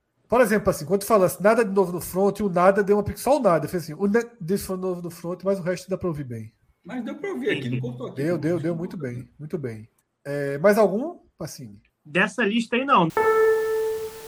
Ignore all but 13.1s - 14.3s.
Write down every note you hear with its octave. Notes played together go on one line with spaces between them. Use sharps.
A4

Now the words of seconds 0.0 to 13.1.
Por exemplo, assim, quando tu fala assim, nada de novo no front, o nada deu uma picada. Só o nada. Fez assim, o desse foi novo no front, mas o resto dá pra ouvir bem. Mas deu pra ouvir aqui, não contou aqui. Deu, deu, deu muito bem. Muito bem. É, mais algum, Pacini? Dessa lista aí, não.